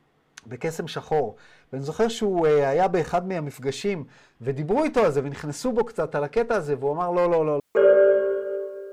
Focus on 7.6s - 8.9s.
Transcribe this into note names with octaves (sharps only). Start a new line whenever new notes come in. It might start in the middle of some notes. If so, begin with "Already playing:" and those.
G4 A4 B4 C5 D5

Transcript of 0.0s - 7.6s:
בקסם שחור. ואני זוכר שהוא uh, היה באחד מהמפגשים, ודיברו איתו על זה, ונכנסו בו קצת על הקטע הזה, והוא אמר, לא, לא, לא,